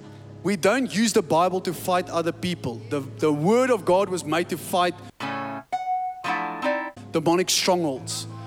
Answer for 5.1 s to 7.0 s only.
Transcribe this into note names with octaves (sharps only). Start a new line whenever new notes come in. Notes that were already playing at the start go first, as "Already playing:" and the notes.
A2 C#3 A3 C#4
F#5
F3 F#3 A3 D4 E4 F#5
C4 D#4 E4 D5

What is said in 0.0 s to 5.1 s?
We don't use the Bible to fight other people. The, the Word of God was made to fight